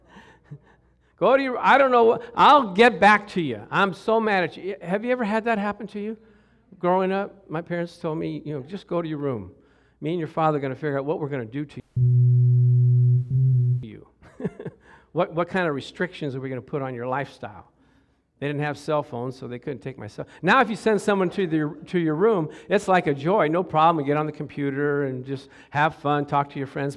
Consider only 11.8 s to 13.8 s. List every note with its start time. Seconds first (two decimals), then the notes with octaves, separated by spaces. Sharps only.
11.96 B2
13.30 C3
13.52 B2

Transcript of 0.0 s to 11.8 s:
go to your, I don't know, I'll get back to you. I'm so mad at you. Have you ever had that happen to you? Growing up, my parents told me, you know, just go to your room. Me and your father are going to figure out what we're going to do to